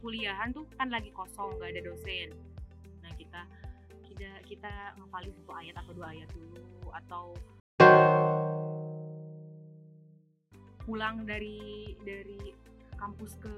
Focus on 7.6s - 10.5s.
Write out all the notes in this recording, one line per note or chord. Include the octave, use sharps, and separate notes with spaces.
D#3 F#3 F#4 C5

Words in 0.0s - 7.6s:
kuliahan tuh kan lagi kosong nggak ada dosen nah kita kita kita ngapalin satu ayat atau dua ayat dulu atau